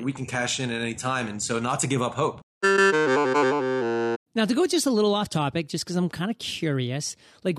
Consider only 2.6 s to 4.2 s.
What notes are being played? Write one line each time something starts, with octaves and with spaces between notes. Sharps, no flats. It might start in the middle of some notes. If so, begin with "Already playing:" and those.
G3
G3
D#3
C3
D3
C3
D3
C3
D3
C3
A#2